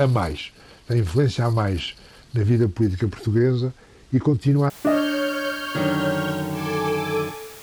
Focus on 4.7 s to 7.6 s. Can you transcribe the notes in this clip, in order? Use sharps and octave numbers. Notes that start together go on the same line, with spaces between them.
D4 C#5 D#5 F6 G6
F#2 D3 D#3
A4 G#5 D6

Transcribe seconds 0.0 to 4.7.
a mais, tem influência a mais na vida política portuguesa e continua